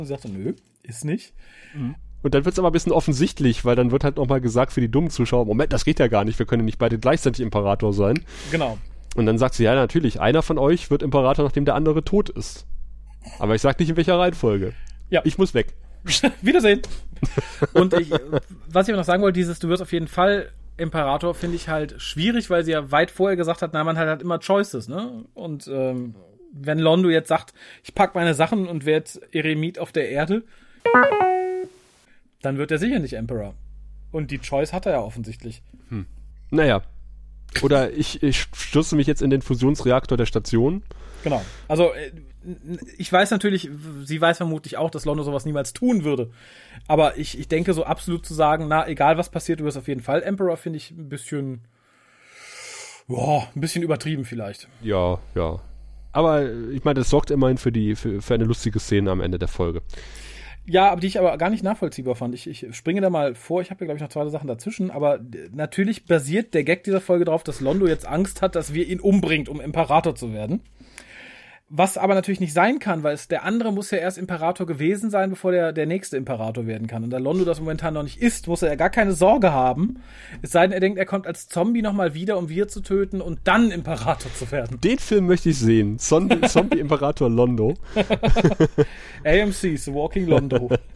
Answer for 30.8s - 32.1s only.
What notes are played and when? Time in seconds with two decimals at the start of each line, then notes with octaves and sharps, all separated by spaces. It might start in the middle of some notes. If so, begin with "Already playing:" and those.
30.86 A#4
30.94 B3
31.03 C#5
31.12 G#4
31.20 F#4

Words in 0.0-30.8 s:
Und sie sagte, nö, ist nicht. Mhm. Und dann wird es aber ein bisschen offensichtlich, weil dann wird halt nochmal gesagt für die dummen Zuschauer, Moment, das geht ja gar nicht, wir können nicht beide gleichzeitig Imperator sein. Genau. Und dann sagt sie, ja, natürlich, einer von euch wird Imperator, nachdem der andere tot ist. Aber ich sag nicht in welcher Reihenfolge. Ja. Ich muss weg. Wiedersehen. Und ich, was ich noch sagen wollte, dieses, du wirst auf jeden Fall Imperator, finde ich halt schwierig, weil sie ja weit vorher gesagt hat, na, man hat halt immer Choices, ne? Und ähm, wenn Londo jetzt sagt, ich pack meine Sachen und werde Eremit auf der Erde,